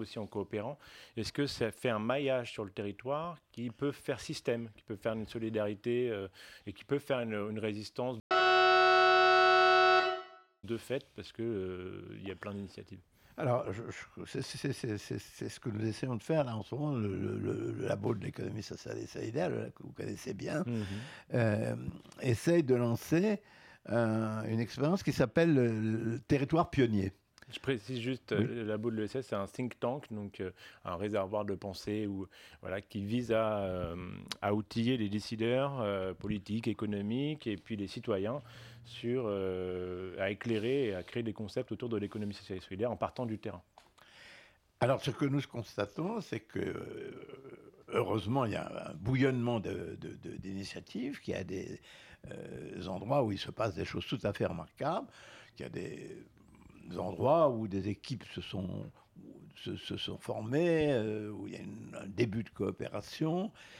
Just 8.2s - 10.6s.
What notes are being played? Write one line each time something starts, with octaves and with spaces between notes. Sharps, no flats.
F#4 E5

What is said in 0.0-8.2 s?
aussi en coopérant, est-ce que ça fait un maillage sur le territoire qui peut faire système, qui peut faire une solidarité euh, et qui peut faire une, une résistance